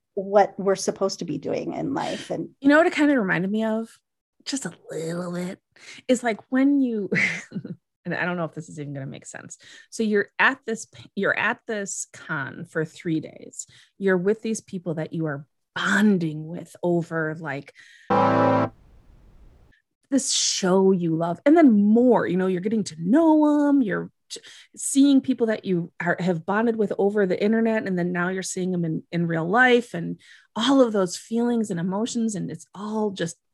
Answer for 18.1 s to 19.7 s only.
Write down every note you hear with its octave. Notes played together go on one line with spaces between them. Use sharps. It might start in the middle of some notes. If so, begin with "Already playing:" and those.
Already playing: A2 E3 G3 C4